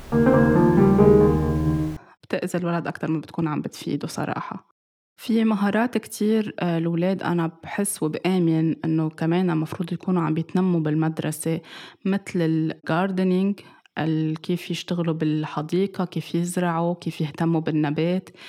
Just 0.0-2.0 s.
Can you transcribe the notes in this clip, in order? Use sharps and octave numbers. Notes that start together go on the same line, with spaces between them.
D#2 A#3
C4
D#2 A#3
D#2 F3
D#2 G3
D#2 G#3
D#2
D#2
D#3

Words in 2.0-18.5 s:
بتأذي الولد أكتر ما بتكون عم بتفيده صراحة. في مهارات كتير آه، الولاد أنا بحس وبآمن إنه كمان المفروض يكونوا عم بيتنموا بالمدرسة مثل الجاردنينج كيف يشتغلوا بالحديقة كيف يزرعوا كيف يهتموا بالنبات